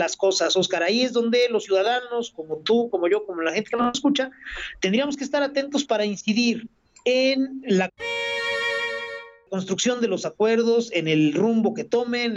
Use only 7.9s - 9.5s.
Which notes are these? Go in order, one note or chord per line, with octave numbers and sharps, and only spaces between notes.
A#4 C#5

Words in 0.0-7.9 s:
las cosas, Oscar. Ahí es donde los ciudadanos, como tú, como yo, como la gente que nos escucha, tendríamos que estar atentos para incidir en la